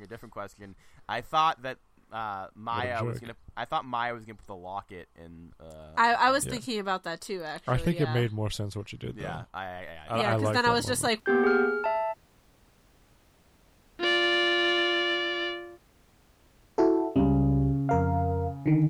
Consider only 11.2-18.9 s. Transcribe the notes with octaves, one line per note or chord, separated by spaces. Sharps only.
A#3 B3 G4 G6
G#4 F6
E5 A5
F4 D5
E4 F#4 A4
C#2 C#3 G3
F2 A#4 F5
D3 D#3